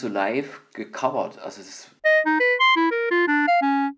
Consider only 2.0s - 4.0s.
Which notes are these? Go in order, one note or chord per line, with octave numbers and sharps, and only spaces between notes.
D#5
D#4
B4
C6
E4
A#4
F4
D4
F5
C#4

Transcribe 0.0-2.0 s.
so live gecovert. Also das,